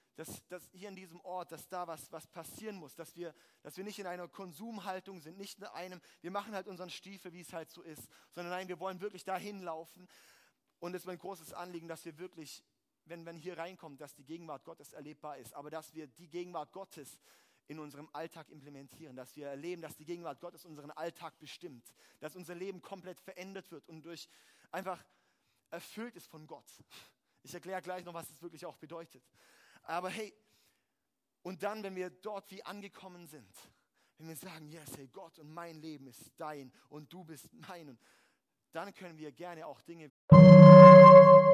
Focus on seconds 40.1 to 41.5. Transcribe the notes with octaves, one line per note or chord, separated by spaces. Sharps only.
D#3 E3 F#3 C#5 C6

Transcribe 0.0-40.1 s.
dass, dass hier in diesem Ort, dass da was, was passieren muss, dass wir, dass wir nicht in einer Konsumhaltung sind, nicht in einem, wir machen halt unseren Stiefel, wie es halt so ist, sondern nein, wir wollen wirklich dahin laufen. Und es ist mein großes Anliegen, dass wir wirklich, wenn man hier reinkommt, dass die Gegenwart Gottes erlebbar ist, aber dass wir die Gegenwart Gottes in unserem Alltag implementieren, dass wir erleben, dass die Gegenwart Gottes unseren Alltag bestimmt, dass unser Leben komplett verändert wird und durch einfach erfüllt ist von Gott. Ich erkläre gleich noch, was es wirklich auch bedeutet. Aber hey, und dann, wenn wir dort wie angekommen sind, wenn wir sagen, yes, hey, Gott und mein Leben ist dein und du bist mein, und dann können wir gerne auch Dinge